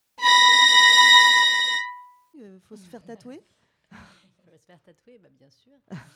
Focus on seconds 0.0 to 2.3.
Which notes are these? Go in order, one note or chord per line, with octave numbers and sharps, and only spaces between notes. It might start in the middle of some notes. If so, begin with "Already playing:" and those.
B5 A#6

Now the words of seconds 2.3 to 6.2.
Il faut se faire tatouer? On va se faire tatouer, bah, bien sûr.